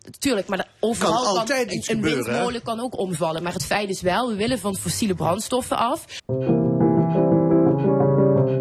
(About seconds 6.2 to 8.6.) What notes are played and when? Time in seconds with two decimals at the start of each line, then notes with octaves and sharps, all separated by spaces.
6.29 C3
6.47 E3 A#3 E4 G4
6.63 C3
6.80 E3 A#3 E4 G4
6.97 E3
7.15 G3 C4 E4
7.32 E3
7.49 G3 C4 E4
7.66 C#3
7.84 G3 C#4
8.00 C#3
8.18 G3 C#4
8.36 C3